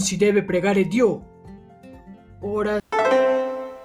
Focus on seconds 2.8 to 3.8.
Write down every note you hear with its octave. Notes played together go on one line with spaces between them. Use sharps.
A4
E5
C5
C4